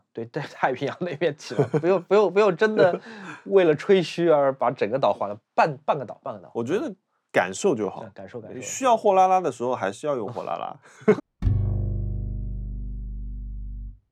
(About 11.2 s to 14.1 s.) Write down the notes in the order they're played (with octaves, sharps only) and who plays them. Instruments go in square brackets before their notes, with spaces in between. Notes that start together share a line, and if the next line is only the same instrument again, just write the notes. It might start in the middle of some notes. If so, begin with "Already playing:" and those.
[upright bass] G1 B2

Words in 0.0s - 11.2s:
对，在 太平洋那边骑吧，不用不用不用真的为了吹嘘而把整个岛环了，半半个岛半个岛。我觉得感受就好嗯，感受感受需要货拉拉的时候还是要用货拉拉。